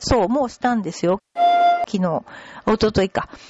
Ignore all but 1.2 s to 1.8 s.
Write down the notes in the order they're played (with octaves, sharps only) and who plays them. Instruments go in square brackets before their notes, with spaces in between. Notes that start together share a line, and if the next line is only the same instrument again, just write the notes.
[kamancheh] F5